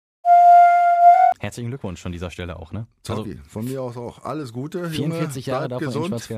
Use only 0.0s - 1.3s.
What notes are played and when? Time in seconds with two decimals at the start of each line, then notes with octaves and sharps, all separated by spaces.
0.25 F5
1.01 F5
1.14 F#5